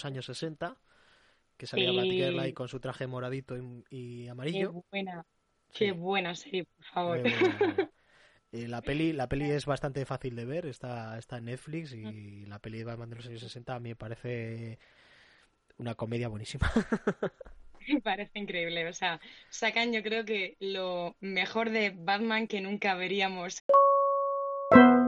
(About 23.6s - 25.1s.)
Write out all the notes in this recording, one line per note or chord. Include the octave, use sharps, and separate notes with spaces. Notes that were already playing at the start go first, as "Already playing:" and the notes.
C#5 C#6
B3 C5 E5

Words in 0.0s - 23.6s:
años 60, que salía Batgirl ahí con su traje moradito y, amarillo. Qué buena, qué buena serie, por favor. Eh, la peli, la peli es bastante fácil de ver, está, está en Netflix y la peli de Batman de los años 60 a mí me parece una comedia buenísima. Me parece increíble, o sea, sacan yo creo que lo mejor de Batman que nunca veríamos